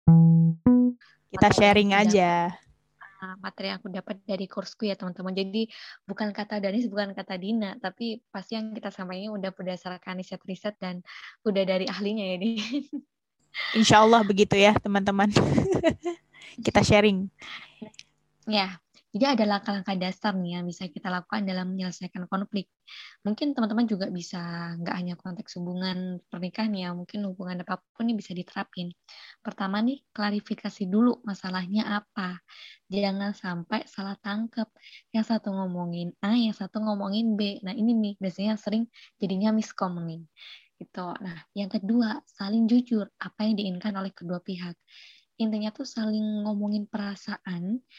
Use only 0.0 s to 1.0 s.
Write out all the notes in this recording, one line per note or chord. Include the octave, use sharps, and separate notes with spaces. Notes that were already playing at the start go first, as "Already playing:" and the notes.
E3
B3